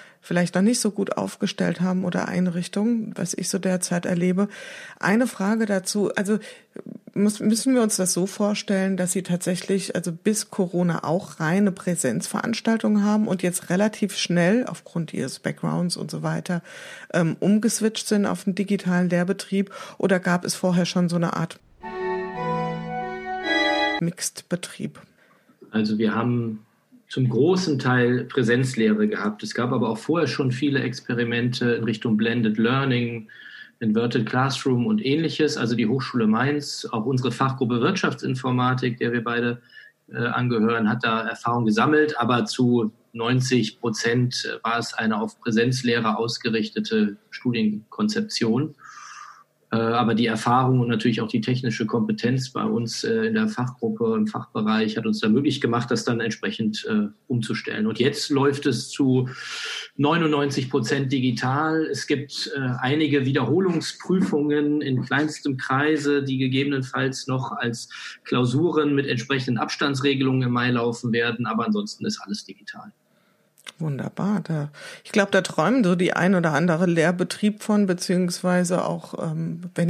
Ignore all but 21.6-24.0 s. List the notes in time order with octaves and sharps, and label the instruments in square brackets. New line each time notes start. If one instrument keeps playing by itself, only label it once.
[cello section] F#3 A3 F#4 [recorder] A5
[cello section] E3 A3 B4 [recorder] F#5
[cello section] F#4
[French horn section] D#4 E4 [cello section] G#4 D5 [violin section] G#5 G#6 B6